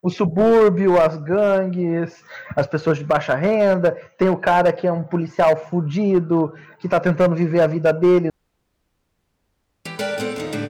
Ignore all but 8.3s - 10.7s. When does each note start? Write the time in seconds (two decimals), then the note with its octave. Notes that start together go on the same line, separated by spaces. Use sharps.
9.85 E3 G4
9.99 A#4 B4 D5 G5 A5
10.18 A2 B3 C4 A4
10.36 D#2 F3 D#4
10.53 A2 D3 A3 G4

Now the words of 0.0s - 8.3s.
O subúrbio, as gangues, as pessoas de baixa renda. Tem o cara que é um policial fudido, que tá tentando viver a vida dele